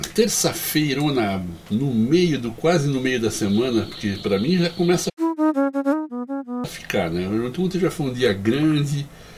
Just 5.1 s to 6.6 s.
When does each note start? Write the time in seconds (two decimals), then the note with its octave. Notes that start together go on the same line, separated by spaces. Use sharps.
5.19 E4
5.37 D#4
5.55 C#4
5.74 C#4
5.84 C#4
5.92 D#4
6.10 B3
6.28 C#4
6.46 B3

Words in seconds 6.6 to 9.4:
a ficar, né? Ontem já foi um dia grande,